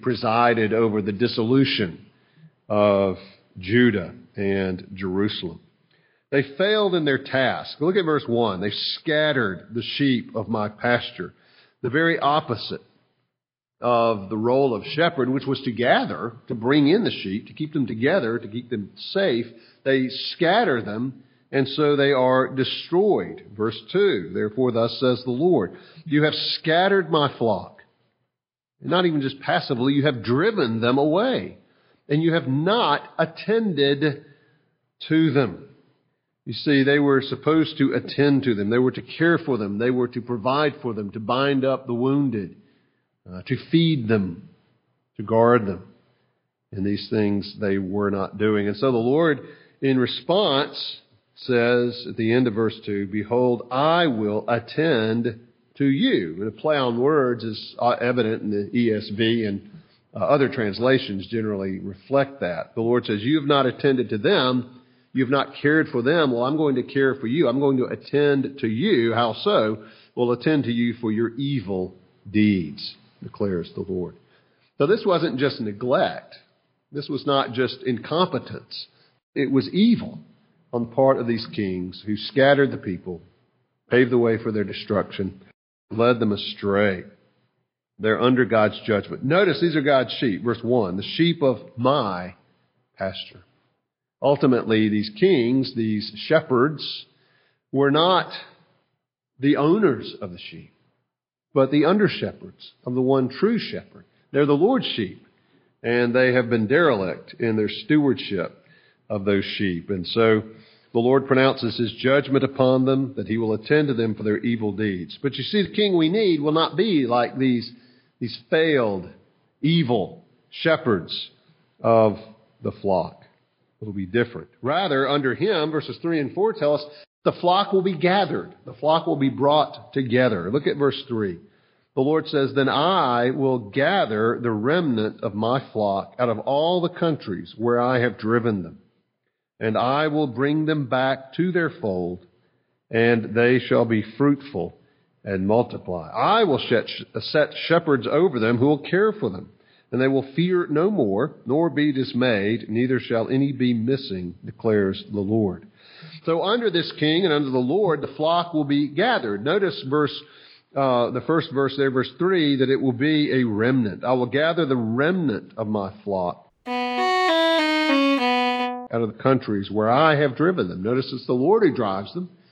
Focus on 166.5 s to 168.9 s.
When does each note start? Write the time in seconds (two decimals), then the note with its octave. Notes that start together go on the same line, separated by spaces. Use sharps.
166.67 B3
166.98 F#4
167.28 E4
167.59 D#4
167.89 C#4
168.20 B3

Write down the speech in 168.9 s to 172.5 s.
out of the countries where I have driven them. Notice it's the Lord who drives them